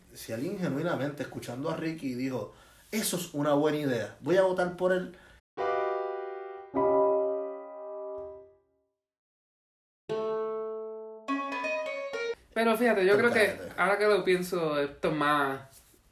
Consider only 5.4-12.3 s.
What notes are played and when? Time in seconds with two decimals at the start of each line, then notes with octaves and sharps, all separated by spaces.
5.57 F#4 G4 B4 D#5 F5 D6
6.74 C#4 F4 G4 D#5 B5
10.09 A3
11.28 C#4
11.52 B3
11.64 D#5
11.86 C#5
12.13 A#4